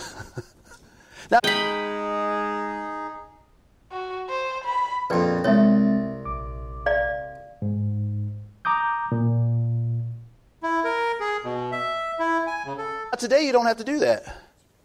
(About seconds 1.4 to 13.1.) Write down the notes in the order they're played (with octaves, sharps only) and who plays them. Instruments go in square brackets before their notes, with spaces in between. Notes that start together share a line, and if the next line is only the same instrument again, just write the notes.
[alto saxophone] G#3 [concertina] D#4 G#4 [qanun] G5 B5
[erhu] F#4
C5
B5
[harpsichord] A#1 F2 [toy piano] B4 D5 G5
[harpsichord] C2 [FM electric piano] G#3 C4 A6 [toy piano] C#5 E5
[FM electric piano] A#1 D6
[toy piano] D5 F5
[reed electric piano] G#2
A#5 D6 D#6 G6
A#2
[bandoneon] E4
A#4
G#4
B2
E5
E4
G#5
C#3
A4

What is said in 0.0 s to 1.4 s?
Now,